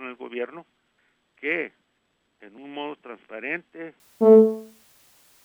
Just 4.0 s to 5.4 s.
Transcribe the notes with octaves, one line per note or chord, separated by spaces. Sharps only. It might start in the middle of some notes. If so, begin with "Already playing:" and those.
A3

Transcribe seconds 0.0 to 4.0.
el gobierno que en un modo transparente